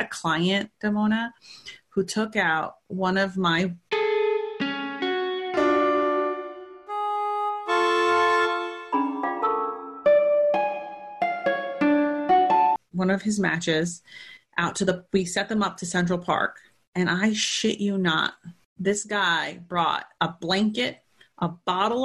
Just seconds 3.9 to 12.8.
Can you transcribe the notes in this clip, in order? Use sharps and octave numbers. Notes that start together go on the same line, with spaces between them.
G#4 A4
C#4
F#4
D4 F4
G#4
F4 A4 A5 C#6
C#4 D4 G#4 D5 A#5 B5
F4 D5 F5 G5 D6
A4 A#4 A5 C#6 E6
D5
G#5
F5
C#5
D4
F#4
A5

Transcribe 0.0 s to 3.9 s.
a client, Damona, who took out one of my